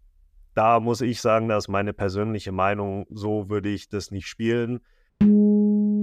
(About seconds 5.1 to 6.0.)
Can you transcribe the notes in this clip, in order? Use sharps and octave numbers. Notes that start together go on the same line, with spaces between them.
G#3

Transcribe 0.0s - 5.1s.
Da muss ich sagen, das ist meine persönliche Meinung, so würde ich das nicht spielen